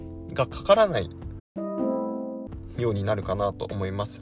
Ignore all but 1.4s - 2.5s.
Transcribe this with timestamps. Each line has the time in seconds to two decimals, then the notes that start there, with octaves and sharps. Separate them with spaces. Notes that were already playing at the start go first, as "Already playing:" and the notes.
1.56 G3 E4 D#5
1.78 A3 B3 C4 E4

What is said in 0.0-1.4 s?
がかからない